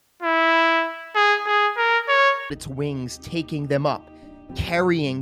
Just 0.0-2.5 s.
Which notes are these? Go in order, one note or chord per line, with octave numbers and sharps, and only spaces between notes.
E4
G#4
G#4
A#4
C#5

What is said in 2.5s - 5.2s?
its wings, taking them up, carrying